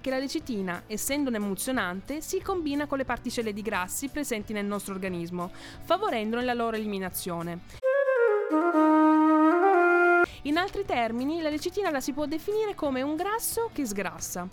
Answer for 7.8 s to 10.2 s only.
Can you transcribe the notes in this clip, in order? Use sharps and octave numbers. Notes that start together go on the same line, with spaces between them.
C5
C#5
C5
A#4
G#4
D#4
F4
D#4
F4
G4
F4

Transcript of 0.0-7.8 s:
che la lecitina, essendo un emulsionante, si combina con le particelle di grassi presenti nel nostro organismo, favorendone la loro eliminazione.